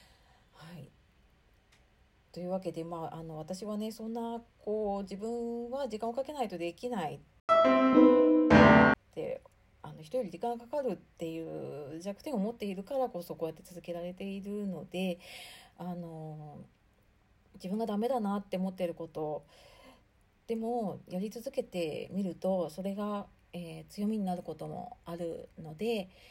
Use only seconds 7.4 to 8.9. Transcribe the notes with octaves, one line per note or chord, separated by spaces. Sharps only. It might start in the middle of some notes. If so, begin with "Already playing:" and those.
E5
C4
B3 D#4 B4
D2 C3 B4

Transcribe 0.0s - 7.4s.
はいというわけで、まあ、あの私はねそんなこう自分は時間をかけないとできないっ